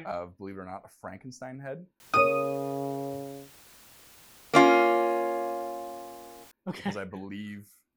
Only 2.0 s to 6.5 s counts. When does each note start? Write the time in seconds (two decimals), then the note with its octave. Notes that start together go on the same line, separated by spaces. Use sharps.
2.14 C#3 A#4 C#5 D#6
4.53 A#3 C#4 F4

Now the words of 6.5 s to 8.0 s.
okay. because I believe